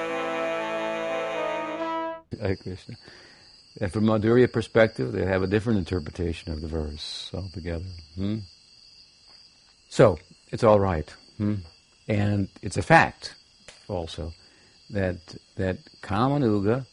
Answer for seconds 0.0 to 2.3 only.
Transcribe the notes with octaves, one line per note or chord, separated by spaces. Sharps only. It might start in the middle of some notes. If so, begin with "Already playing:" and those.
Already playing: A2 E3
C4
A3
A3
C4
D#4
E4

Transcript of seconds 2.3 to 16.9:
Jai Krishna. And from Madhurya perspective, they have a different interpretation of the verse altogether. Hmm? So, it's all right. Hmm? And it's a fact also that that Kamanuga